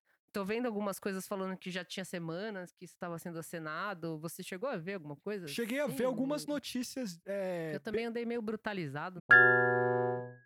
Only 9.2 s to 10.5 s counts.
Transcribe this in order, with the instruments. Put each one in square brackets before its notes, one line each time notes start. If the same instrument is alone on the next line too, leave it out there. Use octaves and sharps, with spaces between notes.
[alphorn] B2 [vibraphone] F#4 G4 F#5 [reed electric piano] F6 A6 [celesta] G#6